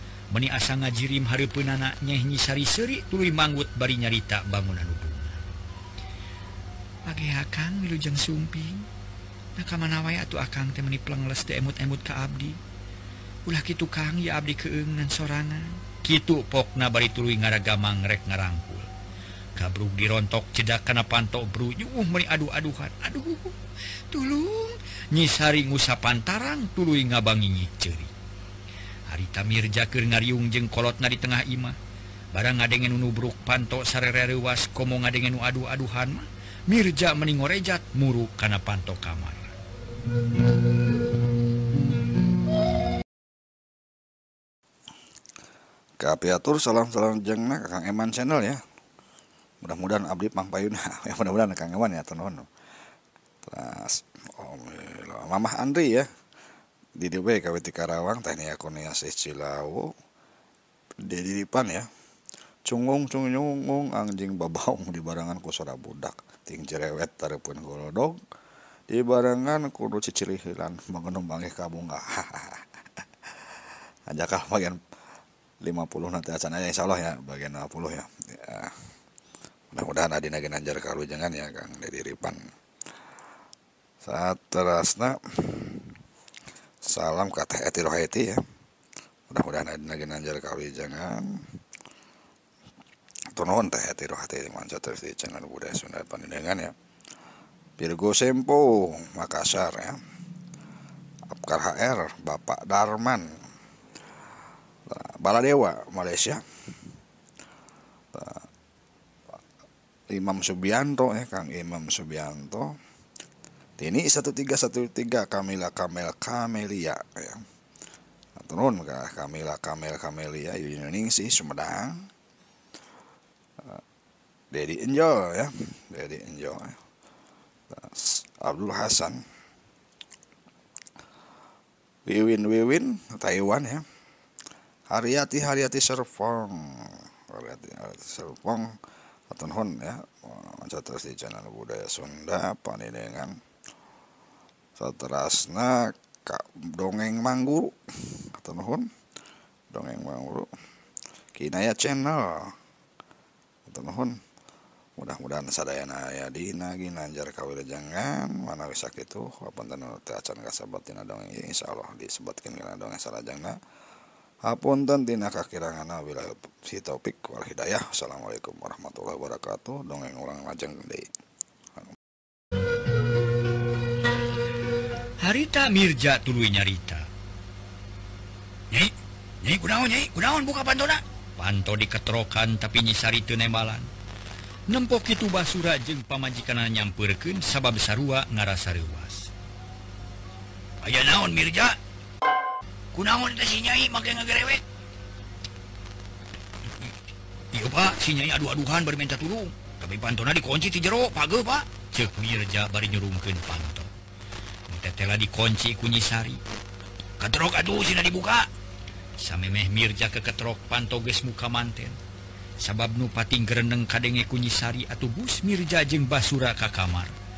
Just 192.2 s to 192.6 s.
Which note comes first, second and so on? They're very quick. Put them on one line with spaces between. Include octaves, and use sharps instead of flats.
C6 C5 F#5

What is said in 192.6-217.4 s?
kunaon teh si nyai make ngegerewek iya pak si nyai adu-aduhan bari minta tulung tapi pantona dikunci ti jero pageuh pak. Cek mirja bari nyurungkeun panto tetela dikunci ku nyisari ketrok aduh sina dibuka. Samemeh mirja ke ketrok panto geus muka manten. Sabab nu pating gerendeng kadenge ku nyisari atuh bus mirja jeung basura ka kamar.